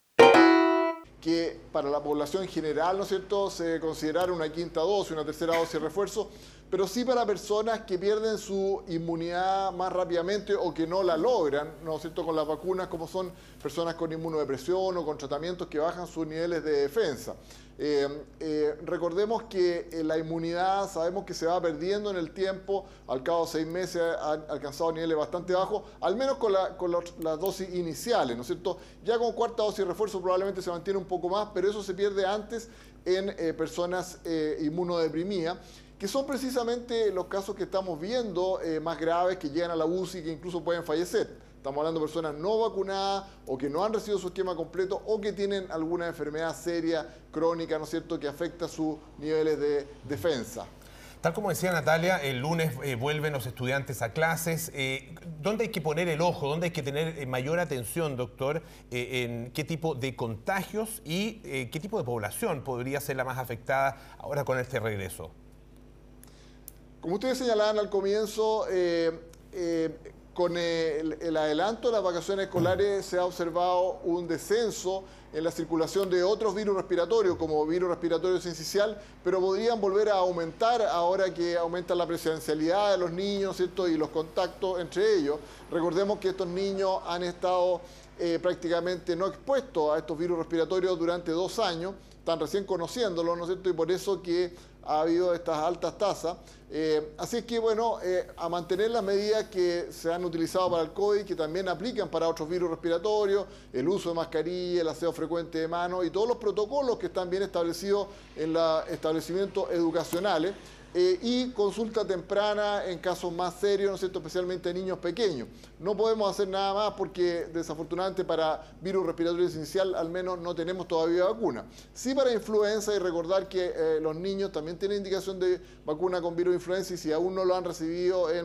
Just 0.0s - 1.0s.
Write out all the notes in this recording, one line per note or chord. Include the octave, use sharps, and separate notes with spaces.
F3 F#3 A#4 G5
E4 F#4 G#4